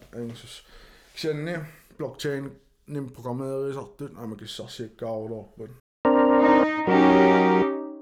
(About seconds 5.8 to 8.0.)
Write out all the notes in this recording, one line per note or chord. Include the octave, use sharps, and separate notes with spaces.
C4 D4 A#4
D#4
F#3 C#4 D#4 G4 A#4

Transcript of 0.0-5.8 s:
ангсус кисианни блокчейн ним программерисартут аама киссарсиаккаарулорпут